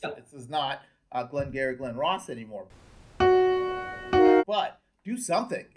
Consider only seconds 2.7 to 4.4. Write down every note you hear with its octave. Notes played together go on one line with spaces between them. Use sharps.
F#4
D#4 F#4 A#4 F5